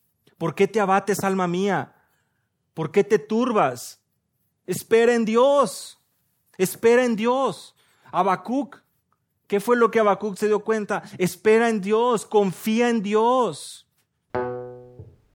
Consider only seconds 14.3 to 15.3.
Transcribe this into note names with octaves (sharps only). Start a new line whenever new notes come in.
B2